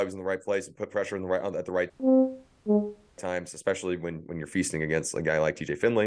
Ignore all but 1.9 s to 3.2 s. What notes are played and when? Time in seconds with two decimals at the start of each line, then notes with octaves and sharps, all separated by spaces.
2.02 C4
2.68 G#3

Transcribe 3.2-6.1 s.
times, especially when when you're feasting against a guy like TJ Finley.